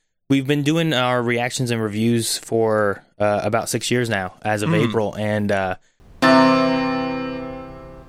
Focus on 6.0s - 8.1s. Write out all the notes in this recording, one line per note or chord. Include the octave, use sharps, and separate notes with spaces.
C3 E3 C4 A6